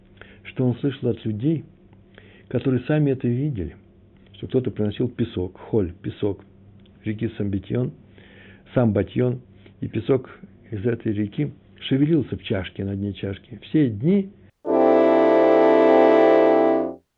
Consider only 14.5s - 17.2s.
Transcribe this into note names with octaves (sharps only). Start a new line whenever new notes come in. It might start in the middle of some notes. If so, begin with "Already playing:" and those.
F2 C4 D4 E4 G4 A4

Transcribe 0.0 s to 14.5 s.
что он слышал от людей, которые сами это видели, что кто-то приносил песок, холь, песок реки Самбатьон, Самбатьон, и песок из этой реки шевелился в чашке, на дне чашки. Все дни,